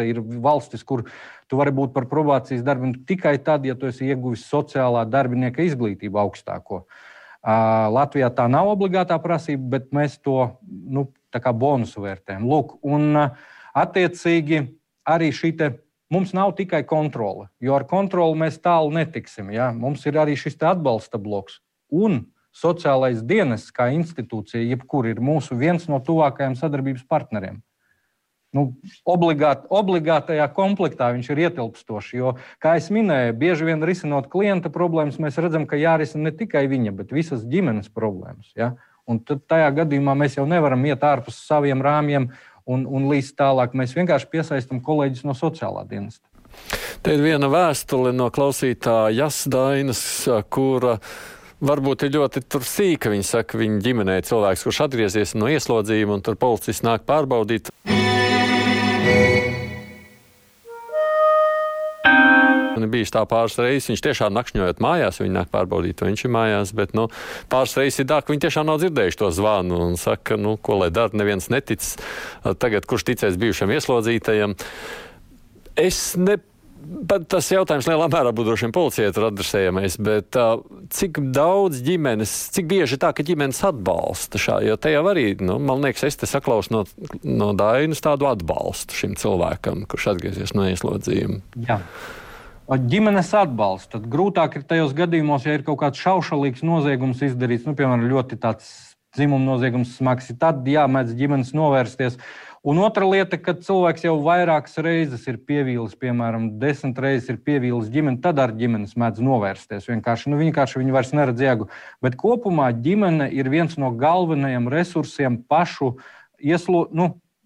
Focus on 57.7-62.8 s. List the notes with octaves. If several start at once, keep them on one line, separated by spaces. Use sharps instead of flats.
G#2 B3 F#4 A6
F2 G#2 B2 B4 B6 C#7
A#4
D#5
C4 C#4 D#4 G5